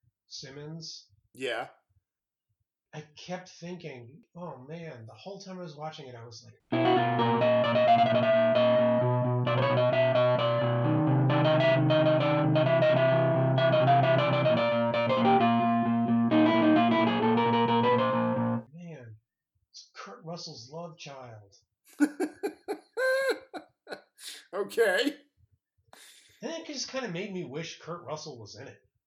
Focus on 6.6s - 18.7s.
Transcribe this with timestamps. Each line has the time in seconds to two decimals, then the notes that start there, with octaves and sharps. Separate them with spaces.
6.72 B2 E4
6.85 F#4
6.96 B2 F4
7.19 A#2 A#4
7.41 A#2 D#5
7.64 A#2 D5
7.75 D#5
7.87 A#2 F5
7.98 F5
8.06 E5
8.10 A#2 D#5
8.23 E5
8.33 A#2
8.55 A#2 D#5
8.78 A#2
9.01 B2
9.24 B2
9.46 B2 D5
9.57 C5
9.62 C#5
9.70 B2
9.77 D#5
9.92 B2 E5
10.15 B2 D#5
10.38 B2 D5
10.61 B2
10.84 D#3
11.07 C3
11.30 D#3 D5
11.45 D#5
11.51 C3
11.60 E5
11.75 D#3
11.90 D#5
11.98 C3
12.06 D#5
12.20 D#3 D5
12.43 C3
12.55 D#5
12.66 E3 E5
12.82 D#5
12.89 C3
12.96 E5
13.12 E3
13.35 C3
13.57 E3 E5
13.72 D#5
13.80 C3
13.87 F5
14.03 E3 E5
14.18 D5
14.26 C3
14.33 D5
14.45 A#2 D#5
14.57 D5
14.71 A#2
14.94 A#2 D5
15.09 C5
15.17 A#2
15.25 G4
15.40 A#2 F4
15.63 A#2
15.86 A#2
16.08 A#2
16.31 A#2 D#4
16.46 E4
16.54 A#2
16.62 D#4
16.76 A#2 F4
16.91 E4
16.99 A#2
17.07 G#4
17.22 A#2 A4
17.37 A#4
17.46 A#2
17.53 A#4
17.68 A#2 A#4
17.83 B4
17.91 A#2
17.98 C5
18.13 A#2
18.36 A#2